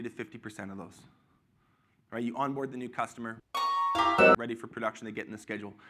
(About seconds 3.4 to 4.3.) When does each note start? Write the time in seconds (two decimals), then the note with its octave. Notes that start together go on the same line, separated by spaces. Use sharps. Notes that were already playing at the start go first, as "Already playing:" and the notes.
3.55 A#5 C#6
3.95 E4 G4 F5 A#5
4.18 F#3 G3 C4 A#4 D#5 F#5 E6